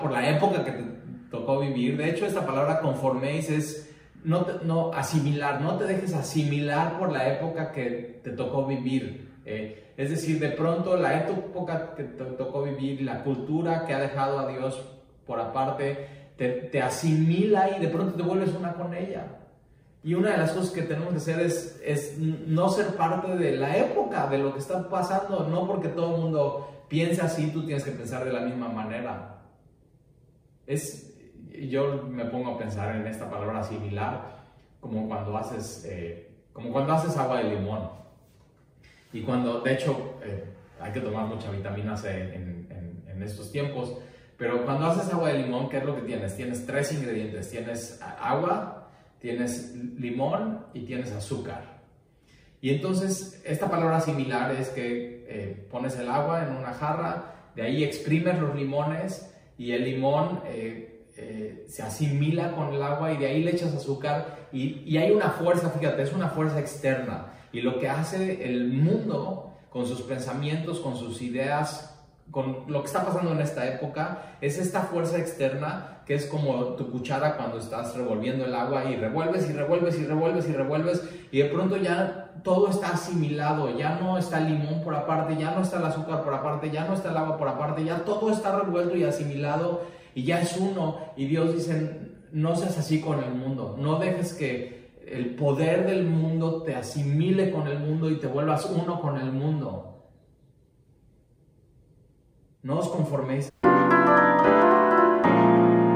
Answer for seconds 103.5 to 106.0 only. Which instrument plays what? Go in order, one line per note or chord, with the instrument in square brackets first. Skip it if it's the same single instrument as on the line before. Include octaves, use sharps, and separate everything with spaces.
[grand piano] C#3 F#3 B3 D4 G4 [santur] F4
[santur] E4
D4
D#4
D#4
[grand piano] A3 D4 G4 B4 [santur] E4
[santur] F4
F#4
E4
F4
[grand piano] A#2 F3 G#3 C#4 E4 [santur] D#4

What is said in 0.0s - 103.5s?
por la época que te tocó vivir. De hecho, esta palabra conforméis es no, no asimilar, no te dejes asimilar por la época que te tocó vivir. Eh, es decir, de pronto la época que te tocó vivir, la cultura que ha dejado a Dios por aparte, te, asimila y de pronto te vuelves una con ella. Y una de las cosas que tenemos que hacer es, es no ser parte de la época, de lo que está pasando, no porque todo el mundo piense así, tú tienes que pensar de la misma manera. Es, yo me pongo a pensar en esta palabra similar, como cuando haces, eh, como cuando haces agua de limón. Y cuando, de hecho, eh, hay que tomar mucha vitamina C en, en, estos tiempos, pero cuando haces agua de limón, ¿qué es lo que tienes? Tienes tres ingredientes. Tienes agua, tienes limón y tienes azúcar. Y entonces, esta palabra similar es que eh, pones el agua en una jarra, de ahí exprimes los limones y el limón eh, se asimila con el agua y de ahí le echas azúcar y, y, hay una fuerza, fíjate, es una fuerza externa. Y lo que hace el mundo con sus pensamientos, con sus ideas, con lo que está pasando en esta época, es esta fuerza externa que es como tu cuchara cuando estás revolviendo el agua y revuelves y revuelves y revuelves y revuelves y de pronto ya todo está asimilado, ya no está el limón por aparte, ya no está el azúcar por aparte, ya no está el agua por aparte, ya todo está revuelto y asimilado y ya es uno. Y Dios dice, no seas así con el mundo, no dejes que el poder del mundo te asimile con el mundo y te vuelvas uno con el mundo. No os conforméis